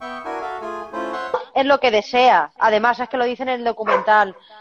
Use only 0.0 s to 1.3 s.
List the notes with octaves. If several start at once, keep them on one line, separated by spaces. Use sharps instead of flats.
B3 E5 G5 C#6
D4 E4 F#4 A#4 G#5
F#4 A4 E5 F5
A3 F4 G#4 G#5
A3 C#4 E4 F4 C5
C5 C#5 E5 F#5 C6 C#6